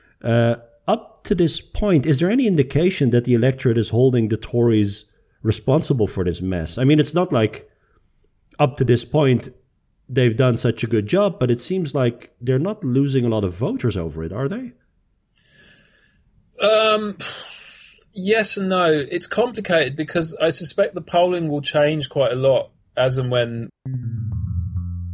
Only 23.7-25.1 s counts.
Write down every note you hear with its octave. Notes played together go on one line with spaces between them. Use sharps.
C3
B2
A2
G2
E2
F2
F2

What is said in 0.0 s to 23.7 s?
Uh, up to this point, is there any indication that the electorate is holding the Tories responsible for this mess? I mean, it's not like up to this point they've done such a good job, but it seems like they're not losing a lot of voters over it, are they? Um, yes and no. It's complicated because I suspect the polling will change quite a lot as and when